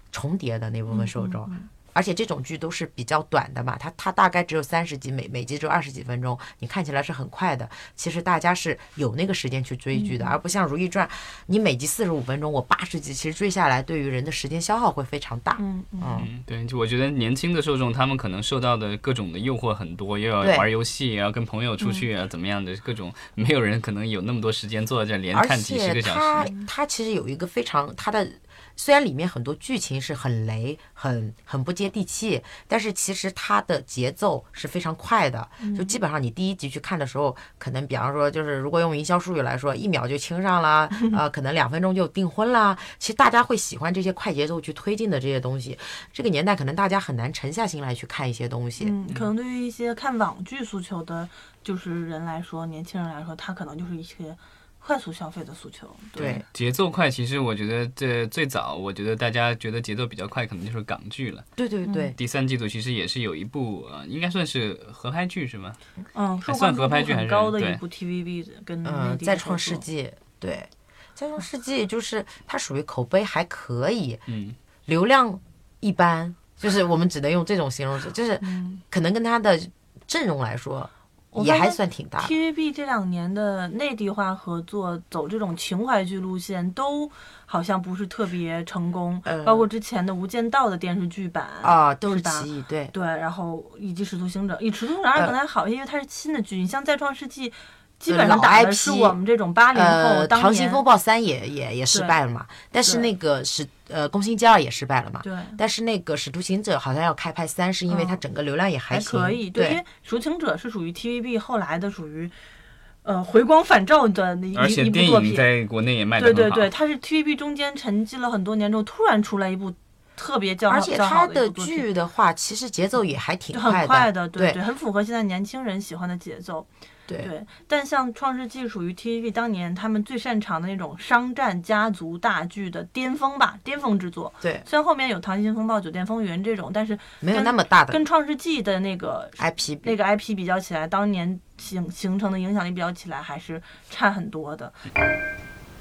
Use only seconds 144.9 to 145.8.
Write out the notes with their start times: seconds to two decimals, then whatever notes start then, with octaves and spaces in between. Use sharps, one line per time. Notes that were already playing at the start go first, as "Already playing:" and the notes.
144.96 D7
144.99 C7
145.01 G6